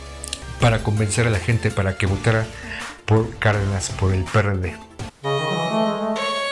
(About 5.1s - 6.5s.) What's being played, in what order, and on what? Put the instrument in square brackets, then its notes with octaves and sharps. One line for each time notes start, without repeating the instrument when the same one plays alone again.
[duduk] C#3 [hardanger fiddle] D#5
[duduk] D#3
F#3
E3
A3
G#3
A3
[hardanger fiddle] C#5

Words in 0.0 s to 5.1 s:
para convencer a la gente para que votara por Cárdenas, por el PRD.